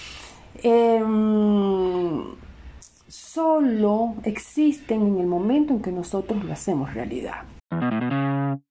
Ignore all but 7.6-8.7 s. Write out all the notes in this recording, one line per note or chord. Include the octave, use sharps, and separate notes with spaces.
E2
B2
A2
B2
C#3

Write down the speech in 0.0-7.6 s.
em, solo existen en el momento en que nosotros lo hacemos realidad.